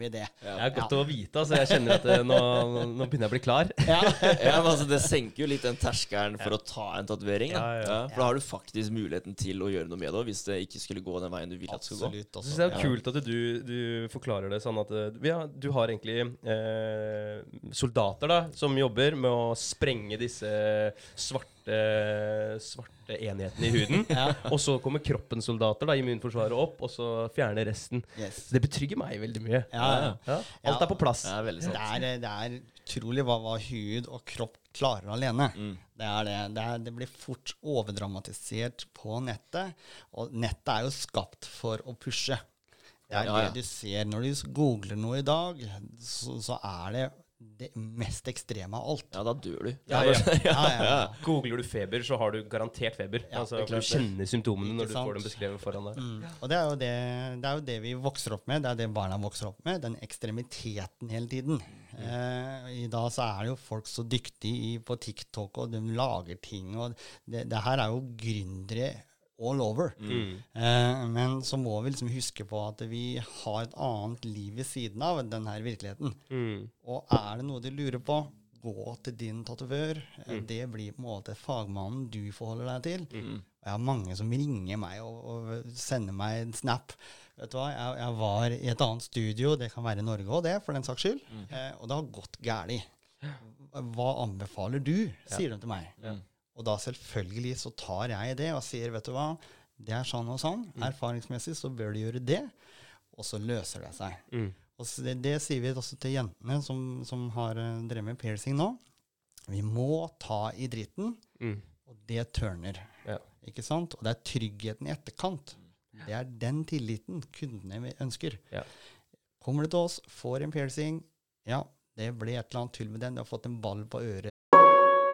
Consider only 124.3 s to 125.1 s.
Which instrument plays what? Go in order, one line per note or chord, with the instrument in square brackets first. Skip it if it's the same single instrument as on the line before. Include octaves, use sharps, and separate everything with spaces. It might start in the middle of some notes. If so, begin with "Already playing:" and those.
[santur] C#5